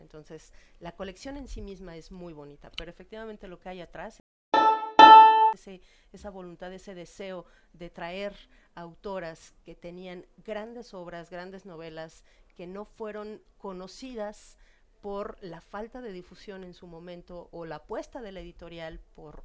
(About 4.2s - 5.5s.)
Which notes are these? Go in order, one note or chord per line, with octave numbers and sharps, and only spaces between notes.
A4
A4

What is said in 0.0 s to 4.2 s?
Entonces, la colección en sí misma es muy bonita, pero efectivamente lo que hay atrás,